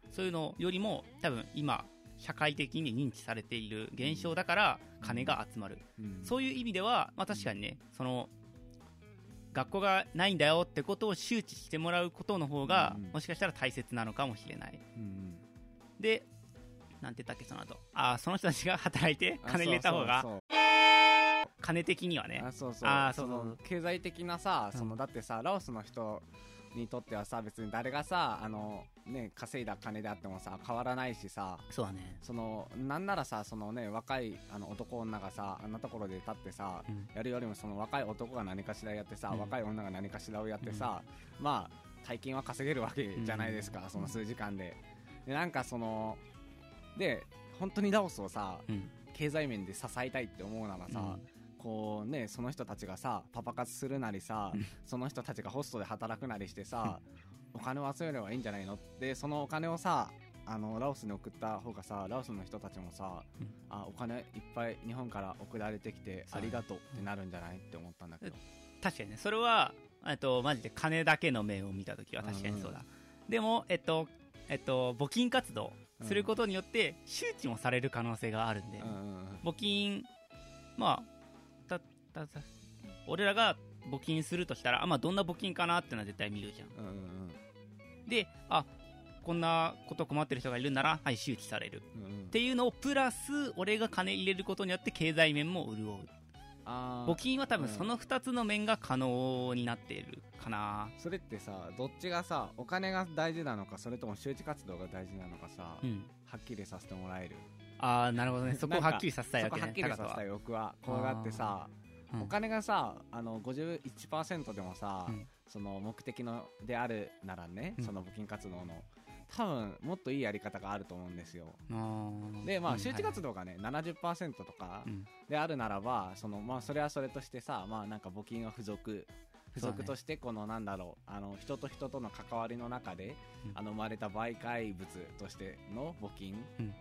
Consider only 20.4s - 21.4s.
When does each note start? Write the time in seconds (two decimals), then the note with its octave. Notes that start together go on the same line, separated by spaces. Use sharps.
20.51 D#4 A4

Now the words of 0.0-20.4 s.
そういうのよりも多分今社会的に認知されている現象だから金が集まる、うん。そういう意味では、まあ、確かにねその学校がないんだよってことを周知してもらうことの方が、うんもしかしたら大切なのかもしれない。うん。でなんて言ったっけその後。ああその人たちが働いてあ金入れた方が